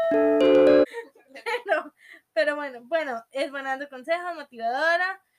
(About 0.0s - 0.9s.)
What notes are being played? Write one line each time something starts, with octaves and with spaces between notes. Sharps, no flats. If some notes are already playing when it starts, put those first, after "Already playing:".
Already playing: E5
D4 A4
D4 F#4 A4 C5
C5
D4 D5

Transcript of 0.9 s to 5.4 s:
pero, pero bueno, bueno, es dando consejos, motivadora.